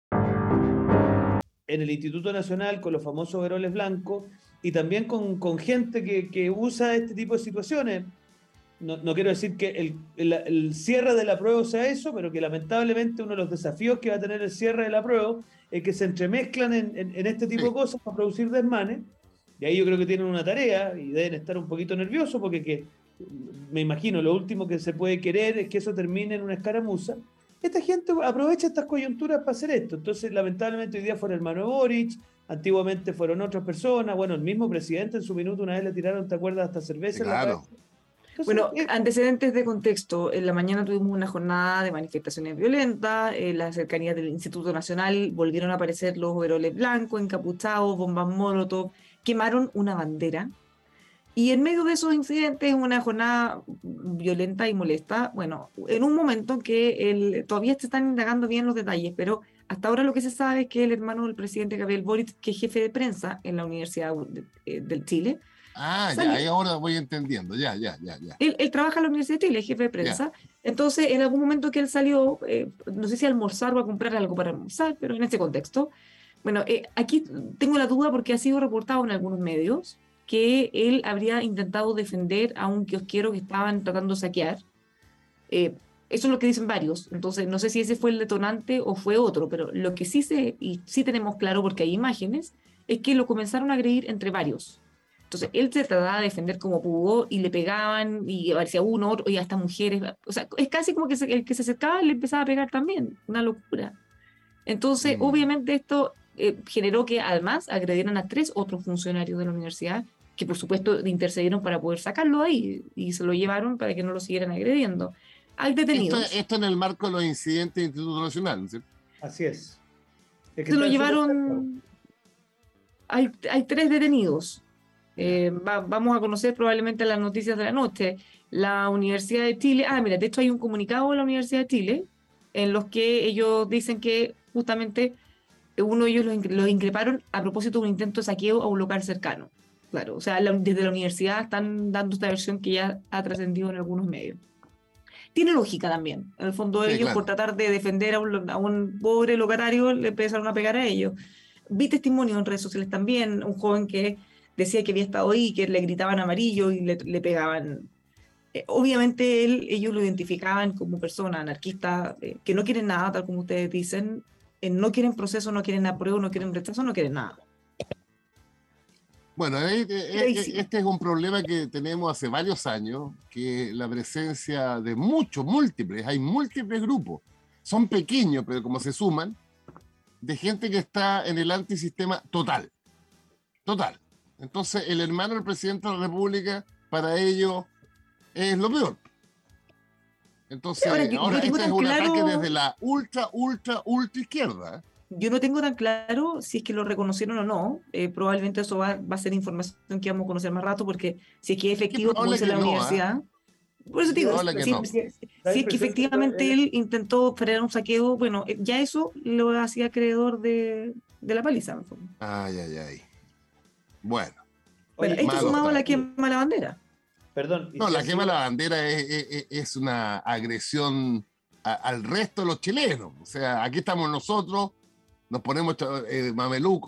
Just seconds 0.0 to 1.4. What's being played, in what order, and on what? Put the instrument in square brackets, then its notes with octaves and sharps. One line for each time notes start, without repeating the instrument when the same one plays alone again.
[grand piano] A1 G2 D3
C#2 C3 E3
G#1 G2 D#3 G#3 C#4